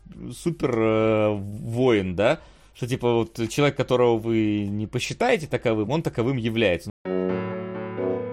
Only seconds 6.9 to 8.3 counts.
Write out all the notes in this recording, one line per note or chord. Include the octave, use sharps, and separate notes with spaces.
F#2 F#3
A2
A2
A2
F#2 B3